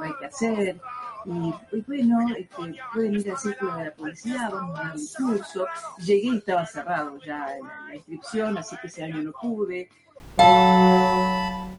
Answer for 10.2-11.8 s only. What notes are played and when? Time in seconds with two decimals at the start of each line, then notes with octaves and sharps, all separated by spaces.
10.39 F#3 A4 F5 A5 B5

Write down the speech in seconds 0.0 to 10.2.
hay que hacer. Y, bueno, este, pueden ir al círculo de la policía, vamos a dar un curso. Llegué y estaba cerrado ya la, la inscripción, así que ese año no pude.